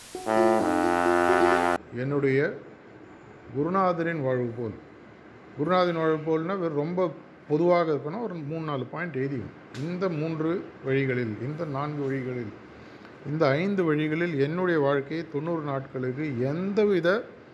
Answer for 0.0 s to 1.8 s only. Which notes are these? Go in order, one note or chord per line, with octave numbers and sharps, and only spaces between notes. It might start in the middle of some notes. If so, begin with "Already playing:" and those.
F#4
A2
F4
F2 D#4
F4
F4
F#4
F4
F#4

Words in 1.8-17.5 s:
என்னுடைய குருநாதரின் வாழ்வு போல். குருநாதரின் வாழ்வு போல்னா வெறும் ரொம்ப பொதுவாக இருக்கணும் ஒரு மூணு நாலு பாயிண்ட் எழுதியும் இந்த மூன்று வழிகளில் இந்த நான்கு வழிகளில் இந்த ஐந்து வழிகளில் என்னுடைய வாழ்க்கையை தொண்ணூறு நாட்களுக்கு எந்தவித